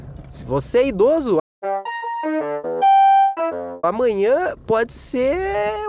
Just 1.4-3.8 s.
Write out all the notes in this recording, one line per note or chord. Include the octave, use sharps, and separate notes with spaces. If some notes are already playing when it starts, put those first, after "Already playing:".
G3
A#5
A#5
D#4
D3
E2
G5
E4
F2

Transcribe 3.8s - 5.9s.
amanhã pode ser